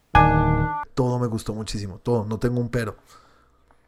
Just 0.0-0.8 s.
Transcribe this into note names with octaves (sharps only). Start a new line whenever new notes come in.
D1 D#3 D4 G#5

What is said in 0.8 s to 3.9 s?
Todo me gustó muchísimo. Todo. No tengo un pero.